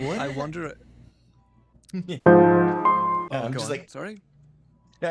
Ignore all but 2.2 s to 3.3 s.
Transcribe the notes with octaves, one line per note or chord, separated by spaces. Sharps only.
G#2 F3 G6
C6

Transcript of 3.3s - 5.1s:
Oh, I'm just on. like, sorry. no,